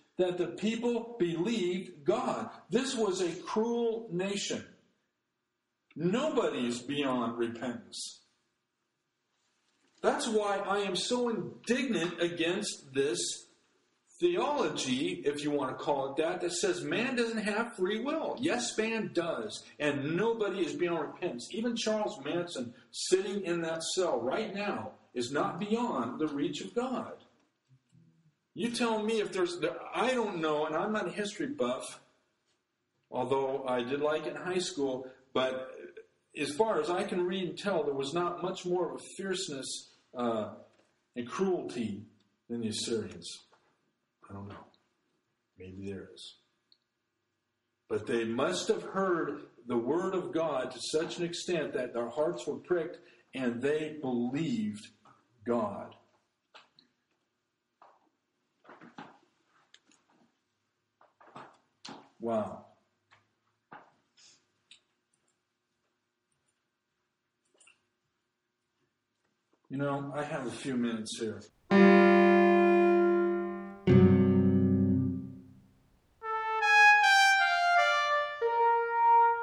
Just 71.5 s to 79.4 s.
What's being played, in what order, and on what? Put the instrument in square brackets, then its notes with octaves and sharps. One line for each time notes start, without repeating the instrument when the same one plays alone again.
[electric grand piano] G3 [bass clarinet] F4
[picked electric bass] G2 C3 F#3
[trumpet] A4
G#5
G5
F5
D5
[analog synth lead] A#4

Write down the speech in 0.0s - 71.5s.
that the people believed God. This was a cruel nation. Nobody is beyond repentance. That's why I am so indignant against this theology, if you want to call it that, that says man doesn't have free will. Yes, man does. And nobody is beyond repentance. Even Charles Manson, sitting in that cell right now, is not beyond the reach of God. You tell me if there's, I don't know, and I'm not a history buff, although I did like it in high school, but as far as I can read and tell, there was not much more of a fierceness uh, and cruelty than the Assyrians. I don't know. Maybe there is. But they must have heard the word of God to such an extent that their hearts were pricked and they believed God. Wow. You know, I have a few minutes here.